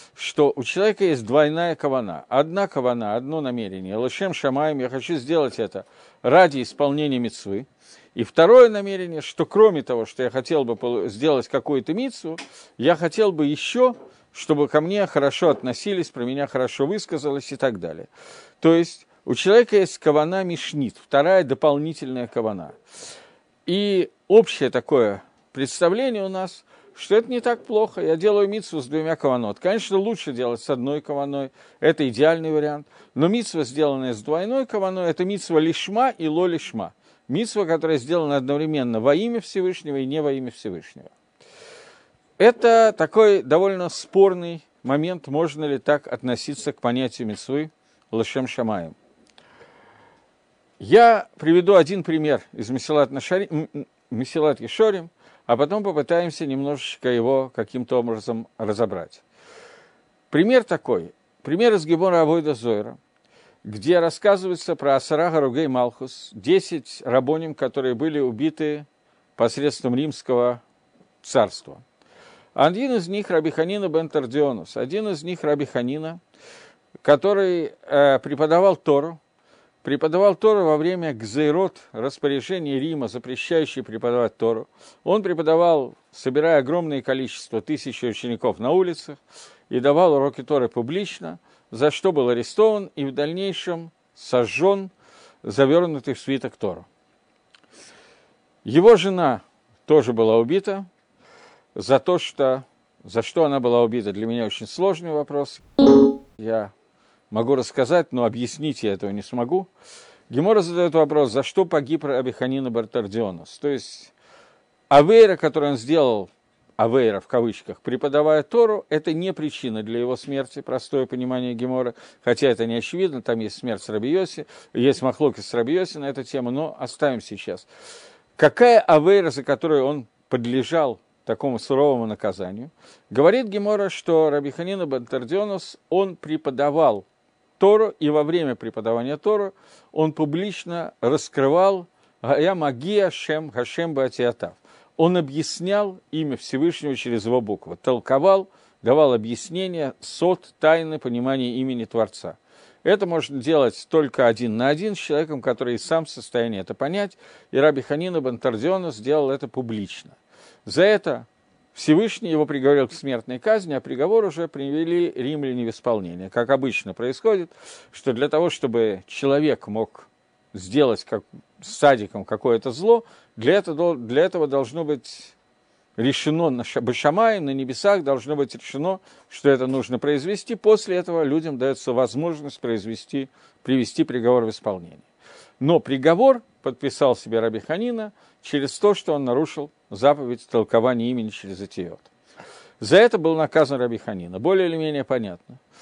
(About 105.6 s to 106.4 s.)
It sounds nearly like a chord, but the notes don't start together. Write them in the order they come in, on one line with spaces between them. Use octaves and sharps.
C#4 A#3 C4 G#4